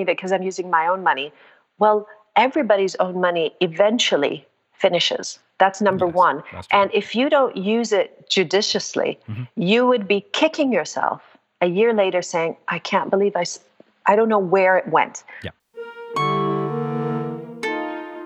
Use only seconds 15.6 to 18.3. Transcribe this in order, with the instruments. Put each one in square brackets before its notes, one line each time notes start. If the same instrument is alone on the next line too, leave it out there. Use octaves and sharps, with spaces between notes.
[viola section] A#4
[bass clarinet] D3 [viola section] G3 E4 [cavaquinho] C#6
[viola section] E3 A#3 A#4
[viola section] D#4 F4 [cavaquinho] A4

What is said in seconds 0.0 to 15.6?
it because I'm using my own money. Well, everybody's own money eventually finishes. That's number Yes, one. that's. And if you don't use it judiciously, Mhm. you would be kicking yourself a year later saying, I can't believe I, I don't know where it went Yeah.